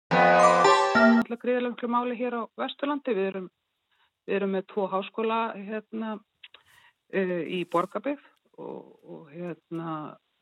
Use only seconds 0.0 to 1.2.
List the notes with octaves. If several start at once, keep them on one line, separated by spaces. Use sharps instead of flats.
F2 B3
C6 D6
G4 C#5 A5
A#3 E5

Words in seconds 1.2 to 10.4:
náttúrulega gríðilegum máli hér á Vesturlandi. Við erum, við erum með tvo háskóla hérna, uh, í Borgabygg og, og hérna